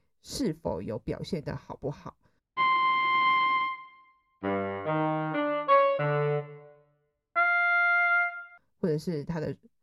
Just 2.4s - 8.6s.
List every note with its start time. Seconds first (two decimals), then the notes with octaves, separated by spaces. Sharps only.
2.58 C6
4.44 G2
4.86 D#3
5.34 D4
5.68 C#5
5.99 D3
7.37 F5